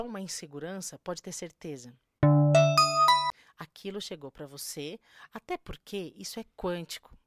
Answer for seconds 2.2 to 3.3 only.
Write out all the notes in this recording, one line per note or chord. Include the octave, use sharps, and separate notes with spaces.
D3
E5
D#6
B5